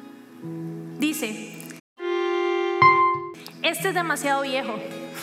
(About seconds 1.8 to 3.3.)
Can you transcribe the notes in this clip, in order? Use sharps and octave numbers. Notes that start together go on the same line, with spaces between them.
F4 G4
C6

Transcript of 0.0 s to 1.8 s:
Dice,